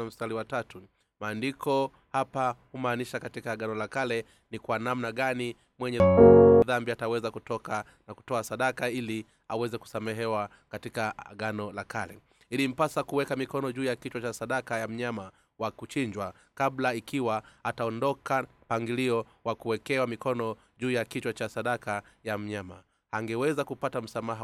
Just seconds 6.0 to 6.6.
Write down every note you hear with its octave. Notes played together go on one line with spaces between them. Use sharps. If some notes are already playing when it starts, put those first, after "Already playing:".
Already playing: F#2 C#5
C#3 F#3 A#3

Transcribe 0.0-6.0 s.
mstari wa tatu. Maandiko hapa humaanisha katika agano la kale ni kwa namna gani mwenye